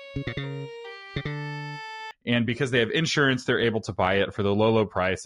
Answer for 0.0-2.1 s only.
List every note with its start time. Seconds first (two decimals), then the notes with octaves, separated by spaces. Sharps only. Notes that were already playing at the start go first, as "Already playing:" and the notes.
Already playing: C#5
0.16 C#3
0.27 A#2
0.37 C#3
0.43 A#4
0.84 G4
1.16 C#3
1.25 D3 A4